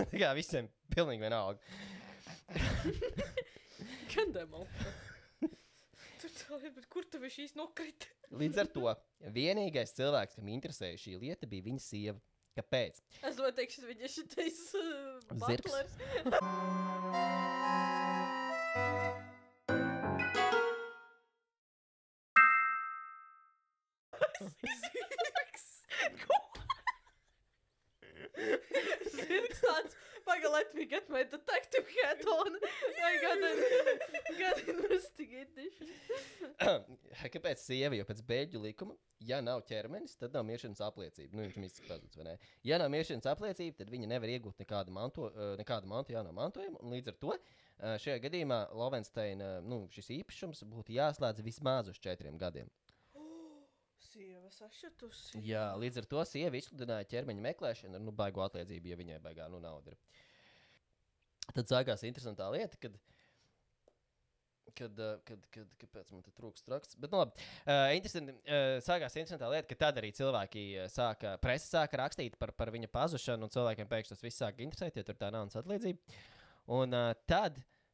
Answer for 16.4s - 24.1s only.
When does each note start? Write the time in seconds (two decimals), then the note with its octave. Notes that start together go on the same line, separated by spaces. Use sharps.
16.41 F#3 D4 G4 C6 D6
17.12 C4 F5 A#5 B5
17.61 G#5
18.49 E5
18.75 G2 B3
19.68 A1 C4 G5 F#6
20.03 C#2 F#2
20.19 F#6 B6 D#7
20.35 F#4 G#4 B4
20.52 A#4
22.36 D#6 E6 G6 A#6 C7 E7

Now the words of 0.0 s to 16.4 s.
tā kā visiem pilnīgi vienalga. Kandēm Tur tā lieta, bet kur tu viņš īsti nokrita? Līdz ar to vienīgais cilvēks, kam interesēja šī lieta, bija viņa sieva. Kāpēc? Es domāju, teikšu, viņš ir šitais uh, Zirgs. butlers.